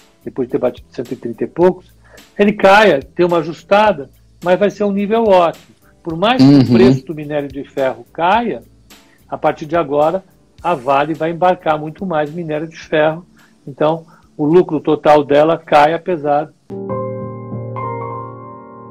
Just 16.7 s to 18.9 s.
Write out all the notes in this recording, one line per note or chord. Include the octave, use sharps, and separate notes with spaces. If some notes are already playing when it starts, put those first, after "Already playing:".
Already playing: A#2 G3 C#4
A#2 C5 C6
A#2
A#2
C6
C#4 A#4 A#5
C#6
C6